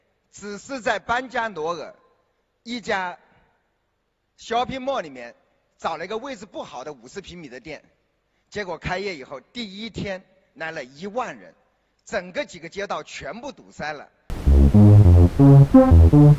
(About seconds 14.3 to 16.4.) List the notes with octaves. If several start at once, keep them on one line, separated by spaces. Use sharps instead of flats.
C#2
G#2
F2
C#3
C4
E2
D3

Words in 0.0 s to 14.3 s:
只是在班加罗尔一家 shopping mall 里面 找了一个位置不好的五十平米的店，结果开业以后第一天来了一万人，整个几个街道全部堵塞了，